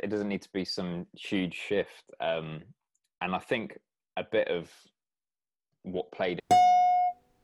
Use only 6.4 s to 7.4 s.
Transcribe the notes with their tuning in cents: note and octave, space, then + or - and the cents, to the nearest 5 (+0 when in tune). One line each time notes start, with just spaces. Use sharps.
F#5 -40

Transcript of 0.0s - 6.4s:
it doesn't need to be some huge shift. Um, and I think a bit of what played